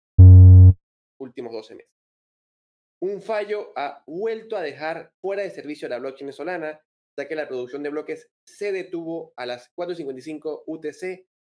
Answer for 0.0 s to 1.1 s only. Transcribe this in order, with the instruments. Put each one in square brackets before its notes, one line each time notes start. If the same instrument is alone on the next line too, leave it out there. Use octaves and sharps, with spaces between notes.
[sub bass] F#2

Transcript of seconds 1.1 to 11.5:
últimos 12 meses. Un fallo ha vuelto a dejar fuera de servicio la blockchain Solana, ya que la producción de bloques se detuvo a las 4.55 UTC